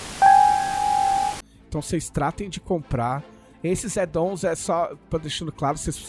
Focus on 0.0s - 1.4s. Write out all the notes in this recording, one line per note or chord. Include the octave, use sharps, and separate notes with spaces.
G5 G#5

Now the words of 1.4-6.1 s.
Então vocês tratem de comprar. Esses addons é só, deixando claro, você,